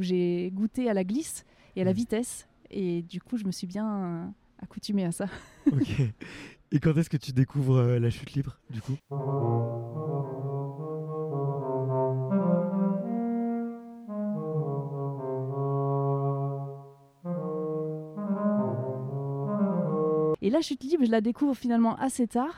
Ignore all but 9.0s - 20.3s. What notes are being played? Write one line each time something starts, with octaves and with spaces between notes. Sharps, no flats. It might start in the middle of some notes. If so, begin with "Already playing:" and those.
C#3
C3
C#3
A#2
D#3
C#3
C3
C#3
D#3
D#3
C#3
C#3
C3
C3
G3
F3
G3
A#3
G#3
D#3
D#3
C#3
C#3
C3
C#3
F3
D#3
G#3
G3
G#3
C3
A#2
C3
C#3
G#3
G3
F3
D#3